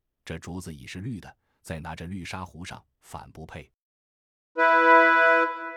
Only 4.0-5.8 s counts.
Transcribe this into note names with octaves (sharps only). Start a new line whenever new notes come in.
E4 B4